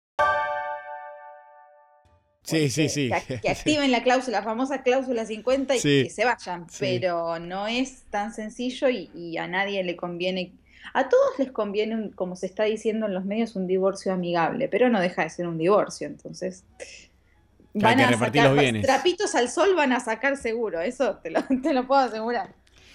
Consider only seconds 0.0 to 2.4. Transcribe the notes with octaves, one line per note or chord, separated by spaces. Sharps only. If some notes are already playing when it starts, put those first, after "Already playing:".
D5 F#5 A5 D6 G6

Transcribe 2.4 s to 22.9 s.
Sí, sí, sí. Que, que activen la cláusula, la famosa cláusula 50 y Sí. que se vayan. Sí. Pero no es tan sencillo y, y a nadie le conviene. A todos les conviene, un- como se está diciendo en los medios, un divorcio amigable, pero no deja de ser un divorcio. Entonces, hay que a sacar los bienes. trapitos al sol van a sacar seguro, eso te lo, te lo puedo asegurar.